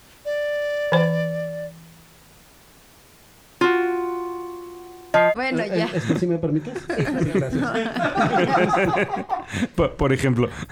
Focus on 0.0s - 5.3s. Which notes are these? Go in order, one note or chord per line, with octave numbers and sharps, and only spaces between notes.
D5
E3 C5
F4 F#4
F3 D#5 C7